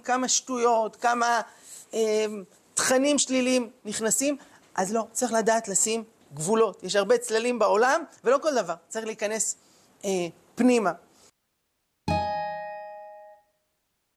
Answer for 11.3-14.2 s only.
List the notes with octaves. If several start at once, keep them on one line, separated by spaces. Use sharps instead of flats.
D#5 G#5